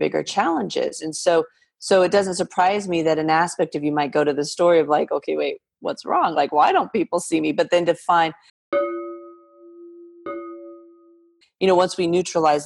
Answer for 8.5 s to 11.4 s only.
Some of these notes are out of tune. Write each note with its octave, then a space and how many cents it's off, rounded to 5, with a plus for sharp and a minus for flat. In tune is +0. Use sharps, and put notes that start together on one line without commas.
F4 -30
F4 -45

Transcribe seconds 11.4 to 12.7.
you know once we neutralize